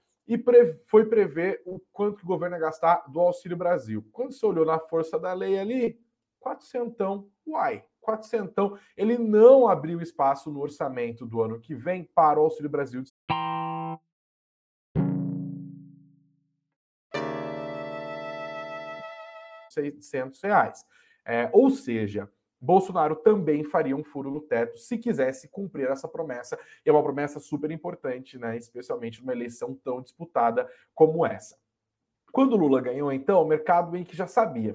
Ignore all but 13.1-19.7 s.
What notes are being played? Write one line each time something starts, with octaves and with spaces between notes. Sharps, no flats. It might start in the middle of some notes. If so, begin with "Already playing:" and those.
E3 G5 A#5 C6
C3 D#3 F#3 C#4
D#2 C#3 D5 E5 A5